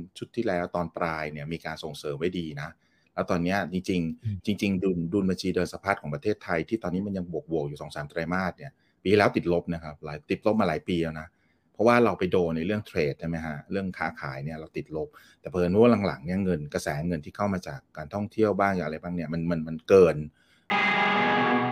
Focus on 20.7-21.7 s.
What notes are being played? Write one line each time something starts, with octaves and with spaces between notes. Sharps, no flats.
G3 G#4
G3
B2
B2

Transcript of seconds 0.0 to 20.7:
ชุดที่แล้วตอนปลายเนี่ยมีการส่งเสริมไว้ดีนะแล้วตอนนี้จริง ๆ จริง ๆ ดุลดุลบัญชีเดินสะพัดของประเทศไทยที่ตอนนี้มันยังบวกบวกอยู่สองสามไตรมาสเนี่ยปีแล้วติดลบนะครับหลายติดลบมาหลายปีแล้วนะเพราะว่าเราไปโดนในเรื่องเทรดใช่ไหมฮะเรื่องค้าขายเนี่ยเราติดลบแต่เพิ่นว่าหลังๆเนี่ยเงินกระแสเงินที่เข้ามาจากการท่องเที่ยวบ้างอย่างไรบ้างเนี่ยมันมันมันเกิน